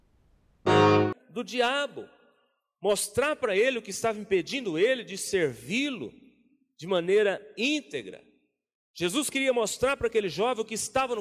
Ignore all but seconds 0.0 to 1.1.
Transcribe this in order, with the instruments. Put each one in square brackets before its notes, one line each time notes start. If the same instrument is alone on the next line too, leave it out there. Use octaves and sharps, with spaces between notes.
[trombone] G#2 [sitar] D#3 F#3 A#3 [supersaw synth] F#4